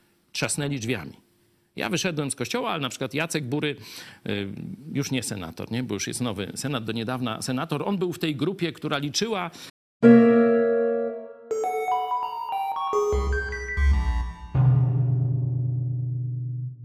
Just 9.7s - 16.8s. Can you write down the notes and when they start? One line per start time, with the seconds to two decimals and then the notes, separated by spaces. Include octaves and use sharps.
10.02 A#3 A#4 C#5 E5
11.51 A4
11.64 F#5
11.92 B5
12.23 A#5
12.52 G5
12.76 C#6
12.93 G#4
13.13 C2
13.33 G6
13.52 B6
13.77 C#2
13.93 A#1
14.55 B2 D3 D#3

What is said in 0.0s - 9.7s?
trzasnęli drzwiami. Ja wyszedłem z kościoła, ale na przykład Jacek Bury, y, już nie senator, nie? bo już jest nowy senat, do niedawna senator, on był w tej grupie, która liczyła,